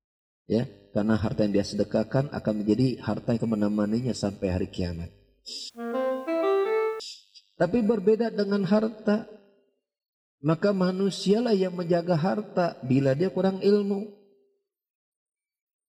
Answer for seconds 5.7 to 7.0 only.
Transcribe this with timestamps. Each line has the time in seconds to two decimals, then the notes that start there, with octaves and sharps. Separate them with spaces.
5.77 A#3
5.93 C4
6.27 E4
6.43 G4
6.65 A4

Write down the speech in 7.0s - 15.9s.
Tapi berbeda dengan harta, maka manusialah yang menjaga harta bila dia kurang ilmu.